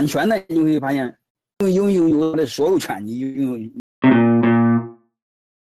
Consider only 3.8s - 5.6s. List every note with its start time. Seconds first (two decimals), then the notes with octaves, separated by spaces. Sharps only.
4.04 C3
4.11 A#2
4.43 A#2